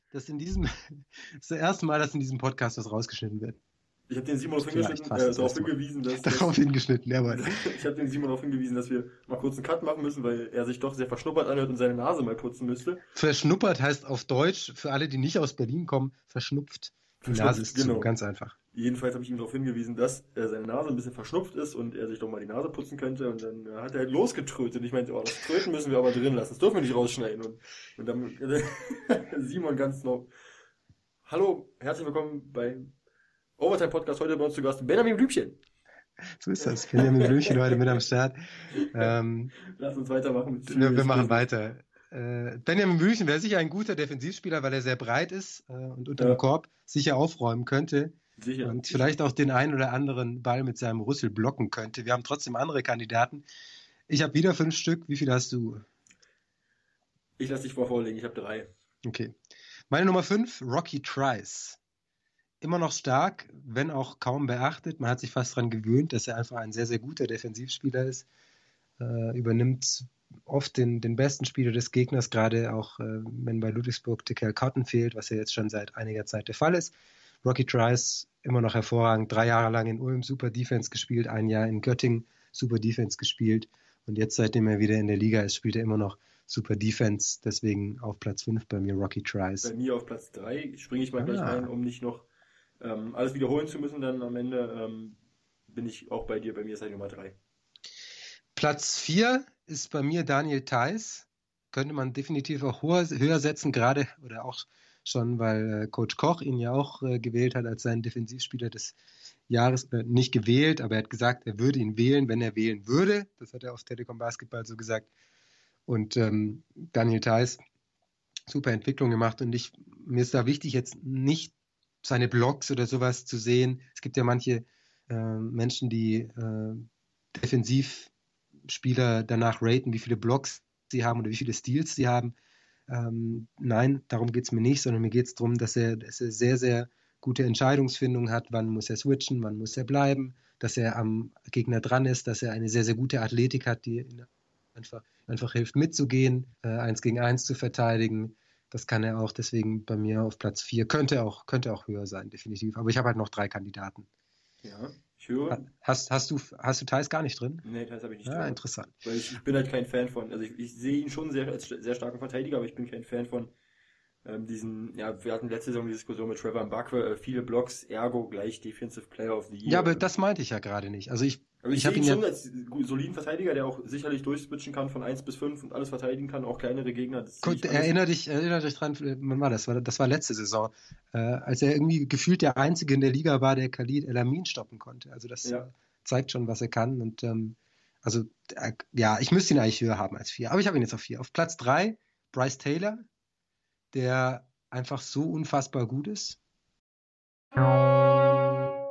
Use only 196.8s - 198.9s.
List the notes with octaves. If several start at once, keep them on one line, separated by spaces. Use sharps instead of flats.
C3 C#4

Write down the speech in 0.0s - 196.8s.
Dass in diesem, das ist das erste Mal, dass in diesem Podcast was rausgeschnitten wird. Ich habe den Simon äh, darauf hingewiesen, dass, Darauf hingeschnitten, jawohl. ich habe den Simon darauf hingewiesen, dass wir mal kurz einen Cut machen müssen, weil er sich doch sehr verschnuppert anhört und seine Nase mal putzen müsste. Verschnuppert heißt auf Deutsch, für alle, die nicht aus Berlin kommen, verschnupft. Nase ist genau. zu, ganz einfach. Jedenfalls habe ich ihm darauf hingewiesen, dass äh, seine Nase ein bisschen verschnupft ist und er sich doch mal die Nase putzen könnte. Und dann äh, hat er halt losgetrötet. Ich meinte, oh, das Tröten müssen wir aber drin lassen. Das dürfen wir nicht rausschneiden. Und, und dann äh, Simon ganz noch. Hallo, herzlich willkommen beim Overtime Podcast. Heute bei uns zu Gast Benjamin Blümchen. So ist das. Benjamin Blümchen heute mit am Start. Ähm, Lass uns weitermachen. mit wir, wir machen weiter. Äh, Benjamin Blümchen wäre sicher ein guter Defensivspieler, weil er sehr breit ist äh, und unter Ja. dem Korb sicher aufräumen könnte. Sicher. und vielleicht auch den einen oder anderen Ball mit seinem Rüssel blocken könnte. Wir haben trotzdem andere Kandidaten. Ich habe wieder fünf Stück. Wie viele hast du? Ich lasse dich vor vorlegen. Ich habe drei. Okay. Meine Nummer fünf, Rocky Trice. Immer noch stark, wenn auch kaum beachtet. Man hat sich fast daran gewöhnt, dass er einfach ein sehr, sehr guter Defensivspieler ist. Äh, übernimmt oft den, den besten Spieler des Gegners, gerade auch äh, wenn bei Ludwigsburg Tekel Cotton fehlt, was ja jetzt schon seit einiger Zeit der Fall ist. Rocky Trice immer noch hervorragend, drei Jahre lang in Ulm super Defense gespielt, ein Jahr in Göttingen super Defense gespielt und jetzt, seitdem er wieder in der Liga ist, spielt er immer noch super Defense, deswegen auf Platz 5 bei mir Rocky Trice. Bei mir auf Platz drei springe ich mal gleich Ah. rein, um nicht noch ähm, alles wiederholen zu müssen. Dann am Ende ähm, bin ich auch bei dir. Bei mir ist er Nummer drei. Platz 4 ist bei mir Daniel Theiss. Könnte man definitiv auch höher, setzen, gerade oder auch schon, weil äh, Coach Koch ihn ja auch äh, gewählt hat als seinen Defensivspieler des Jahres. Äh, nicht gewählt, aber er hat gesagt, er würde ihn wählen, wenn er wählen würde. Das hat er auf Telekom Basketball so gesagt. Und ähm, Daniel Theiss, super Entwicklung gemacht. Und ich, mir ist da wichtig, jetzt nicht seine Blogs oder sowas zu sehen. Es gibt ja manche äh, Menschen, die äh, Defensivspieler danach raten, wie viele Blocks sie haben oder wie viele Steals sie haben. Ähm, nein, darum geht's mir nicht, sondern mir geht's darum, dass er, dass er sehr, sehr gute Entscheidungsfindung hat, wann muss er switchen, wann muss er bleiben, dass er am Gegner dran ist, dass er eine sehr, sehr gute Athletik hat, die einfach, einfach hilft mitzugehen, äh, eins gegen eins zu verteidigen. Das kann er auch, deswegen bei mir auf Platz vier Könnte auch, könnte auch höher sein, definitiv. Aber ich habe halt noch drei Kandidaten. Ja, ich höre. Hast, hast du, hast du Thais gar nicht drin? Nee, das habe ich nicht Ja, drin. interessant. Weil ich, ich bin halt kein Fan von, also ich, ich sehe ihn schon sehr als sehr starken Verteidiger, aber ich bin kein Fan von ähm, diesen, ja, wir hatten letzte Saison die Diskussion mit Trevor Mbakwe, äh, viele Blocks, ergo gleich Defensive Player of the Year. Ja, aber das meinte ich ja gerade nicht. Also ich, aber ich, ich habe ihn schon ja, als soliden Verteidiger, der auch sicherlich durchswitchen kann von 1 bis 5 und alles verteidigen kann, auch kleinere Gegner. Alles. erinnere dich, erinnere dich dran, wann war das? Das war letzte Saison, äh, als er irgendwie gefühlt der Einzige in der Liga war, der Khalid El Amin stoppen konnte. Also das Ja. äh, zeigt schon, was er kann. Und ähm, also äh, ja, ich müsste ihn eigentlich höher haben als vier, aber ich habe ihn jetzt auf vier. Auf Platz drei Bryce Taylor, der einfach so unfassbar gut ist.